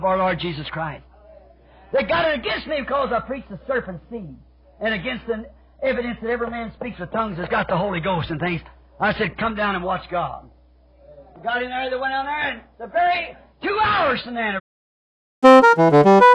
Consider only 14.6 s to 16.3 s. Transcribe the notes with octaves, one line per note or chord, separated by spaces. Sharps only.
C4
A#4
E3
D3
G3
B4